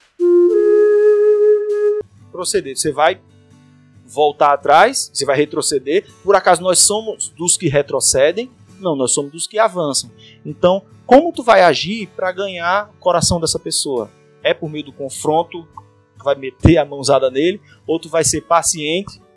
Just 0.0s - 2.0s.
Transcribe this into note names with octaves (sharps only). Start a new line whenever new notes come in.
F4
A4
G#4
G#4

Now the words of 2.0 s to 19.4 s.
proceder? Você vai voltar atrás? Você vai retroceder? Por acaso nós somos dos que retrocedem? Não, nós somos dos que avançam. Então, como tu vai agir para ganhar o coração dessa pessoa? É por meio do confronto, vai meter a mãozada nele, ou tu vai ser paciente